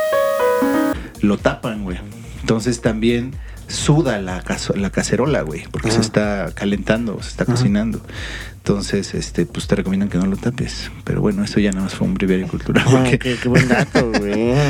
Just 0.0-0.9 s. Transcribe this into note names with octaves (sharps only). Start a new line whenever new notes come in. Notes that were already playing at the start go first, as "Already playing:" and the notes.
Already playing: D#5
C#5
B4
C#4
D#4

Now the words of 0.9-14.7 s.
lo tapan, güey. Entonces también suda la, la cacerola, güey, porque Ajá. se está calentando, se está Ajá. cocinando. Entonces, este, pues te recomiendan que no lo tapes. Pero bueno, eso ya nada más fue un brivero cultural. Ah, porque- qué, qué buen dato, güey.